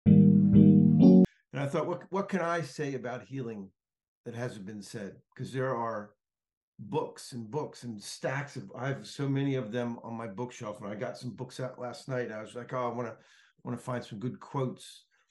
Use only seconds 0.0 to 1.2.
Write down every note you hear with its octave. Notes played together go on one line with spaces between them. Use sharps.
G#2 D#3 G3 A#3
G#2 D#3 G3 A#3
F#3 A#3 C#4 F#4